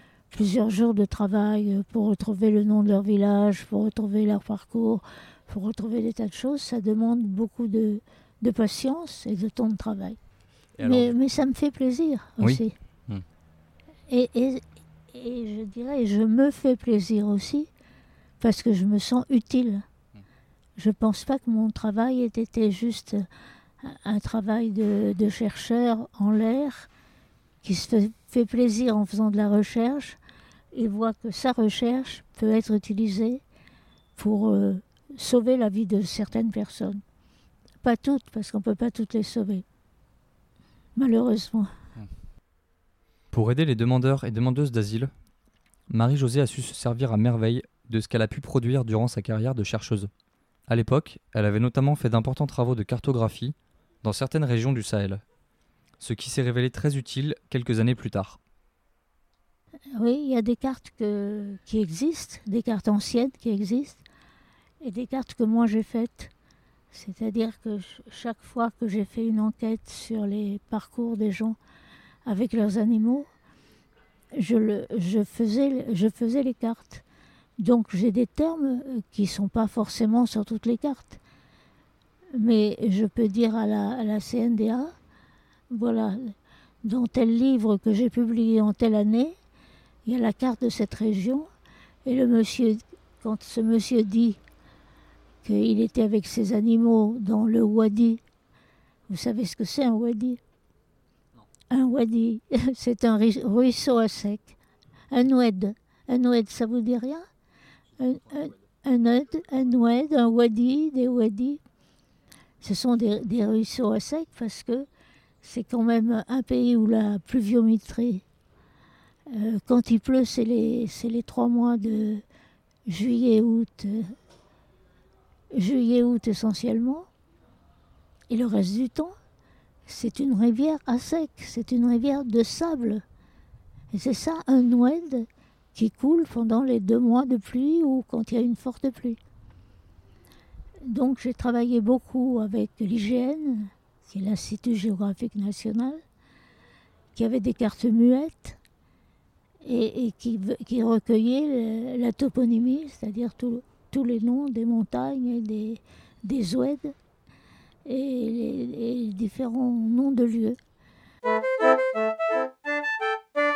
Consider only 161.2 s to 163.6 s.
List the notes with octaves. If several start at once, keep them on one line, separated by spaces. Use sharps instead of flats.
A3 B4
C5
C4 E4 A4
C5
A3 E5
E5
C4 E4 A4
D4 A5
A5
A4 G5
D4 D5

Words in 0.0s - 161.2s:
plusieurs jours de travail pour retrouver le nom de leur village, pour retrouver leur parcours, pour retrouver des tas de choses, ça demande beaucoup de, de patience et de temps de travail. Mais, mais ça me fait plaisir Oui. aussi. Hmm. Et, et, et je dirais, je me fais plaisir aussi parce que je me sens utile. Hmm. Je ne pense pas que mon travail ait été juste un, travail de, de chercheur en l'air qui se fait, fait plaisir en faisant de la recherche et voit que sa recherche peut être utilisée pour euh, sauver la vie de certaines personnes. Pas toutes, parce qu'on ne peut pas toutes les sauver. Malheureusement. Pour aider les demandeurs et demandeuses d'asile, Marie-Josée a su se servir à merveille de ce qu'elle a pu produire durant sa carrière de chercheuse. À l'époque, elle avait notamment fait d'importants travaux de cartographie dans certaines régions du Sahel, ce qui s'est révélé très utile quelques années plus tard. Oui, il y a des cartes qui existent, des cartes anciennes qui existent, et des cartes que moi j'ai faites. C'est-à-dire que ch- chaque fois que j'ai fait une enquête sur les parcours des gens avec leurs animaux, je faisais les cartes. Donc j'ai des termes qui ne sont pas forcément sur toutes les cartes. Mais je peux dire à la, à la CNDA, voilà, dans tel livre que j'ai publié en telle année, il y a la carte de cette région. Et le monsieur, quand ce monsieur dit qu'il était avec ses animaux dans le wadi, vous savez ce que c'est un wadi? Un wadi, c'est un ruisseau à sec. Un oued. Un oued, ça vous dit rien? Un, un, un, oued, un wadi, des wadis. Ce sont des, ruisseaux à sec parce que c'est quand même un pays où la pluviométrie, euh, quand il pleut, c'est les, les trois mois de juillet-août, euh, juillet-août essentiellement, et le reste du temps, c'est une rivière à sec, c'est une rivière de sable. Et c'est ça, un noued qui coule pendant les deux mois de pluie ou quand il y a une forte pluie. Donc j'ai travaillé beaucoup avec l'IGN, qui est l'Institut géographique national, qui avait des cartes muettes et, qui, recueillait la toponymie, c'est-à-dire tous les noms des montagnes et des, des et les, différents noms de lieux.